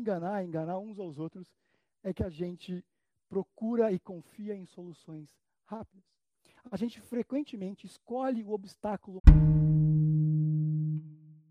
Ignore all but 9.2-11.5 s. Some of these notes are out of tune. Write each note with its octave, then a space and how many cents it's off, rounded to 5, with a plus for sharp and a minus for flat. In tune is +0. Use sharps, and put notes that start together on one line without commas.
D#3 -15 D4 +0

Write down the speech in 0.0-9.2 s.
enganar, enganar uns aos outros, é que a gente procura e confia em soluções rápidas. A gente frequentemente escolhe o obstáculo